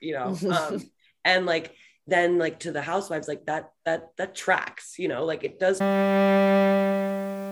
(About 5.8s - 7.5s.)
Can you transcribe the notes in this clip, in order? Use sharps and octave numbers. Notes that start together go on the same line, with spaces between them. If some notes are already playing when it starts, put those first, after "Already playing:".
Already playing: G3